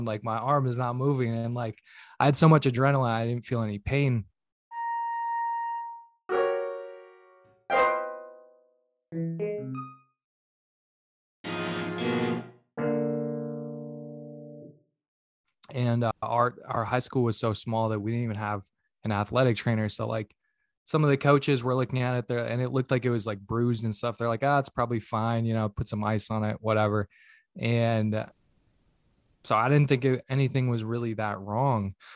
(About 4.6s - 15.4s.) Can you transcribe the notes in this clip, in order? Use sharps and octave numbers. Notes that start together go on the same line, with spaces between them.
A#5
F#4 G4 A#4 C#5
B4 C5 D#5 F5 G5
E3
G#3
C3
D#6
E2 G#2 F3 D#4
B2 D#3 A#3
D3 A#3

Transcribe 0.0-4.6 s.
Like my arm is not moving. And like I had so much adrenaline, I didn't feel any pain